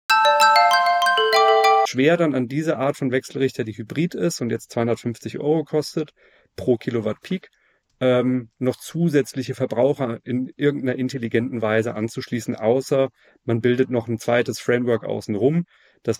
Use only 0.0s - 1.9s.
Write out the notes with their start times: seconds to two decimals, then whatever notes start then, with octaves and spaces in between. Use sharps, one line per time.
0.10 A5 E6 G6
0.25 D5
0.40 A5 E6 G6
0.56 F5
0.71 C6 G6
0.86 F5
1.02 C6 G6
1.17 A4
1.33 E5 G5 D6
1.48 A4
1.64 E5 G5 D6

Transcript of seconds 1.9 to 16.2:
schwer dann an diese Art von Wechselrichter, die hybrid ist und jetzt 250 Euro kostet pro Kilowatt Peak, ähm, noch zusätzliche Verbraucher in irgendeiner intelligenten Weise anzuschließen, außer man bildet noch ein zweites Framework außenrum. Das